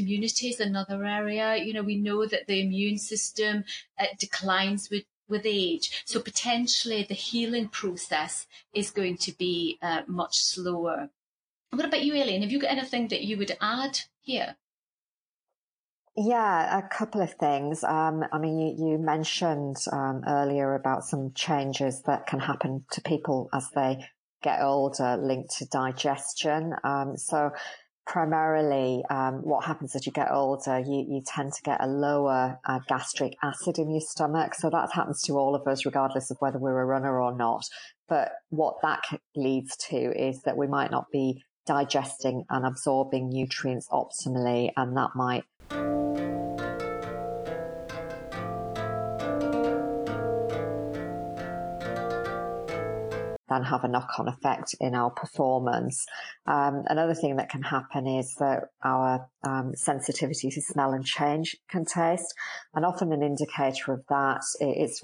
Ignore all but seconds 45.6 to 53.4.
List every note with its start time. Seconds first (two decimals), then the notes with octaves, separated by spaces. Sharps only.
45.70 A2 F3 D4
46.15 A2 F3
46.58 A#2 F3 F4
46.80 A4
47.02 A#2 F3
47.45 C3 E3
47.89 C3 E3 C5
48.10 C5
48.32 A2 F3 G4
48.75 A2 F3 E4
49.19 C3 E3 D4
49.41 A#3
49.53 A#3
49.63 C3 E3 A#3
50.07 A2 E3 A#3
50.49 A2 E3 D4
50.93 C3 F3
51.37 C3 F3
51.80 A#2 F3 F4
51.96 G4
52.10 F4
52.24 A#2 F3 G4
52.68 A2 E3 A4
53.11 A2 E3 C5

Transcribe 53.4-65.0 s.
then have a knock-on effect in our performance. Um, another thing that can happen is that our um, sensitivity to smell and change can taste, and often an indicator of that is